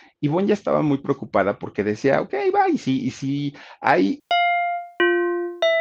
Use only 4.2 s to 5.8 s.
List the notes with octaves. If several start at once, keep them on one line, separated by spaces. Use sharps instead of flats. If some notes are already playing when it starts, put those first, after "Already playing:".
F5
F4
E5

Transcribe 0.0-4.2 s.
Y Bon ya estaba muy preocupada porque decía, ok, va, y si, y si hay